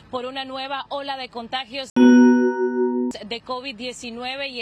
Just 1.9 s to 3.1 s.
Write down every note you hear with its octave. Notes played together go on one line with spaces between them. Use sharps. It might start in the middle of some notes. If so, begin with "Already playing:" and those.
B3 F#4 A#5